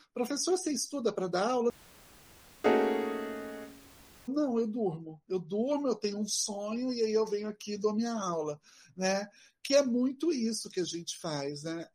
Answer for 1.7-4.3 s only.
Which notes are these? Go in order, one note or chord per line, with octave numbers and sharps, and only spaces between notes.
A3 A#3 C#4 D#4 F#4 G#4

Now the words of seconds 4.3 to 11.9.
Não, eu durmo. Eu durmo, eu tenho um sonho e aí eu venho aqui e dou minha aula, né? Que é muito isso que a gente faz, né?